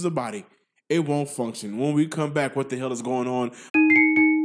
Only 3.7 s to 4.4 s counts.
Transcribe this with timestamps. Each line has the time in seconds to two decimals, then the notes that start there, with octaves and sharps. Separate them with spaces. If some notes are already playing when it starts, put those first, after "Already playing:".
3.74 D#4 D#7
3.90 C7
3.96 D#4 C#7
4.16 D#4 C#7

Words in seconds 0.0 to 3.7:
the body? It won't function. When we come back, what the hell is going on